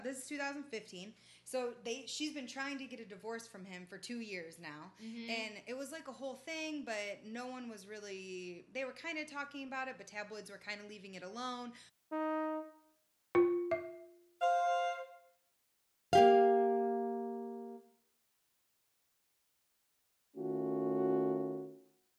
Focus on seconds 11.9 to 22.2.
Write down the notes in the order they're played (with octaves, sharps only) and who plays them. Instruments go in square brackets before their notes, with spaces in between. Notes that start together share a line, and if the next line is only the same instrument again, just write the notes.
[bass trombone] D#4
[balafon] F4
E5
[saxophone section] C5 F5
[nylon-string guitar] A#3 G4 F5
[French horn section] D#3 A3 C#4 F4 F#4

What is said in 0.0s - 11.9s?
this is 2015. So they she's been trying to get a divorce from him for 2 years now. And it was like a whole thing, but no one was really they were kind of talking about it, but tabloids were kind of leaving it alone.